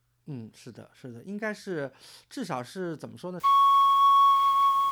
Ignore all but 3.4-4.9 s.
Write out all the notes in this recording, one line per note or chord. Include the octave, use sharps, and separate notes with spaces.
C#6